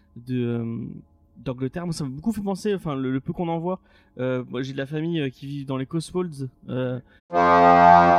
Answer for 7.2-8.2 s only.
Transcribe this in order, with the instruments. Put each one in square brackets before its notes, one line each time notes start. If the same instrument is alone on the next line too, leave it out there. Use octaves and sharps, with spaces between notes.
[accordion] F2 F3